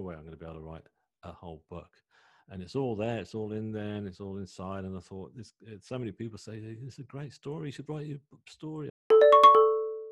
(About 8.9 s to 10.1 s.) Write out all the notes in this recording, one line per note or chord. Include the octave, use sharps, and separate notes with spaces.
A4
D5
C#6
C#6
A4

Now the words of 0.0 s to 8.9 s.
way I'm going to be able to write a whole book, and it's all there, it's all in there, and it's all inside. And I thought this. So many people say it's a great story. You should write your story.